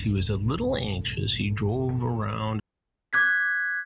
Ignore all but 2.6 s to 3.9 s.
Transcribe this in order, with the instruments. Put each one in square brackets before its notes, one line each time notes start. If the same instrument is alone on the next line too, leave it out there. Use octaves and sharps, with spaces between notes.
[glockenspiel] D6 F#6 G#6 B6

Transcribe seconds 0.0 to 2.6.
he was a little anxious. He drove around